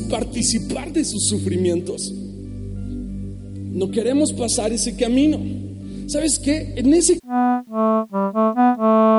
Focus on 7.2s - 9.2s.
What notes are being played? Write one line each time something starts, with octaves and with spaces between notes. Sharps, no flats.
B3
A3
G3
A3
B3
A3